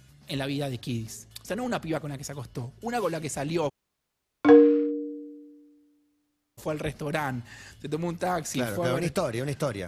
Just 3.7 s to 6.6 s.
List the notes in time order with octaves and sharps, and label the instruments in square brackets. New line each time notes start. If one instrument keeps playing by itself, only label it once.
[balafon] D4 A#4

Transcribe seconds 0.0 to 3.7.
en la vida de Kiddis. O sea, no una piba con la que se acostó, una con la que salió,